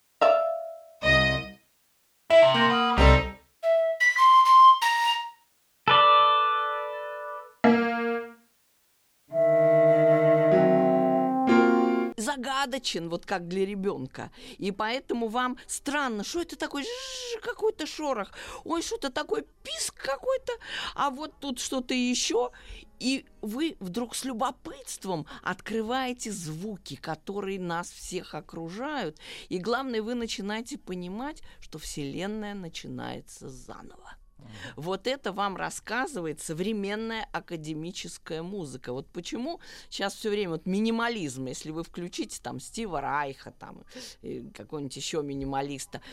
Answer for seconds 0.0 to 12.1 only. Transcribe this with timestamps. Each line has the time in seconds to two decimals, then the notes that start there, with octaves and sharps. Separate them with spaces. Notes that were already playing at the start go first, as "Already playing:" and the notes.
0.21 D5 E5 F5
1.04 C2 D#5
2.30 E4 E5
2.42 C3 A5
2.54 A#3 C6 G6 A#6
2.70 B4 F#5 D#6 F6
2.98 C2 C3 G3 C4 D#4 A4 D5 A#5
3.63 E5
4.00 B6
4.17 C6
4.45 C6
4.82 A#5
5.88 A4 B4 D5
7.64 A#3
9.32 D3 D#3 E5
10.52 F#3 C4
11.47 A#3 F4 F#4 A#4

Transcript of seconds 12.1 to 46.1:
загадочен, вот как для ребенка. И поэтому вам странно, что это такой какой-то шорох, ой, что-то такой писк какой-то, а вот тут что-то еще. И вы вдруг с любопытством открываете звуки, которые нас всех окружают. И главное, вы начинаете понимать, что Вселенная начинается заново. Вот это вам рассказывает современная академическая музыка. Вот почему сейчас все время вот минимализм, если вы включите там Стива Райха, там э, какого-нибудь еще минималиста,